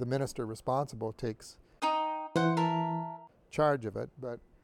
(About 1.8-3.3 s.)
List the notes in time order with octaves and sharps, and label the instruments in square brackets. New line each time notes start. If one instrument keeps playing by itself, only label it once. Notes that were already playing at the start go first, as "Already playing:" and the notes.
[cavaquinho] D#4 G5 D#6
[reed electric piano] E3 [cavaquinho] C5 F#5
[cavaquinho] A#4 E5 A5